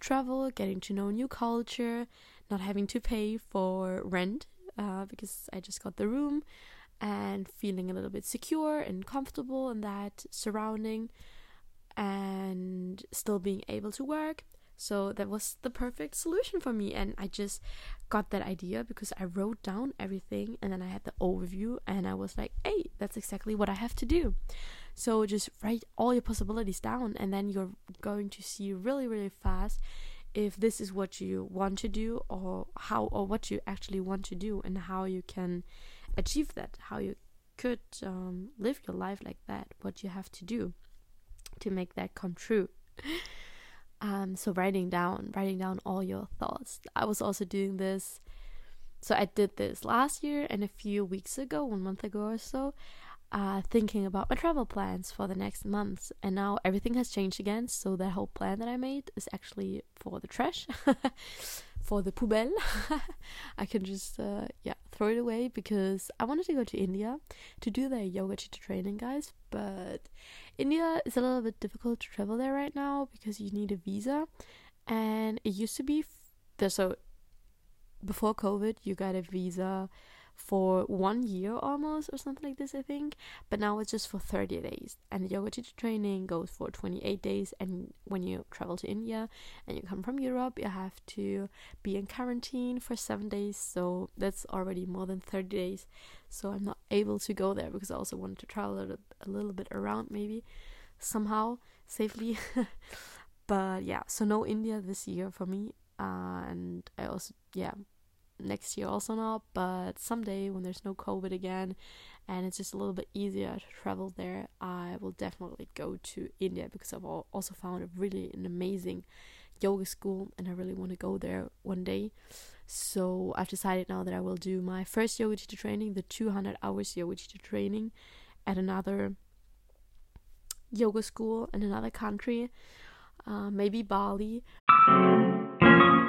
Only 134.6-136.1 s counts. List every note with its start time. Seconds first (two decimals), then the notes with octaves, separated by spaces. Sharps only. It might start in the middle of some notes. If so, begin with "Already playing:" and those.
134.69 D6 E6
134.87 C#3 F#3 A3 C4
135.62 F3 A#3 C#4
135.80 C#6 D#6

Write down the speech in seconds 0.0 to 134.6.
travel, getting to know new culture, not having to pay for rent uh, because I just got the room, and feeling a little bit secure and comfortable in that surrounding, and still being able to work. So that was the perfect solution for me. And I just got that idea because I wrote down everything and then I had the overview and I was like, hey, that's exactly what I have to do. So just write all your possibilities down and then you're going to see really, really fast if this is what you want to do or how or what you actually want to do and how you can achieve that, how you could um, live your life like that, what you have to do to make that come true. Um, so writing down, writing down all your thoughts. I was also doing this. So I did this last year and a few weeks ago, one month ago or so uh, thinking about my travel plans for the next months. And now everything has changed again. So that whole plan that I made is actually for the trash, for the poubelle. I can just, uh, yeah, throw it away because I wanted to go to India to do their yoga teacher training, guys. But India is a little bit difficult to travel there right now because you need a visa. And it used to be, f- so before COVID, you got a visa for one year almost or something like this, I think. But now it's just for 30 days. And the yoga teacher training goes for 28 days. And when you travel to India and you come from Europe, you have to be in quarantine for seven days. So that's already more than 30 days. So I'm not able to go there because I also wanted to travel a little, bit around maybe somehow safely. but yeah, so no India this year for me. Uh, and I also, yeah, next year also not, but someday when there's no COVID again and it's just a little bit easier to travel there, I will definitely go to India because I've also found a really an amazing yoga school and I really want to go there one day. So I've decided now that I will do my first yoga teacher training, the 200 hours yoga teacher training at another yoga school in another country. Uh, maybe Bali,